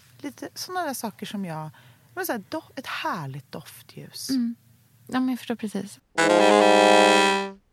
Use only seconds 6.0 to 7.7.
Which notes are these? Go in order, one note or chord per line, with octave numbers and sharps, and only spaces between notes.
G#2 E3
F3
G3
G#3
G3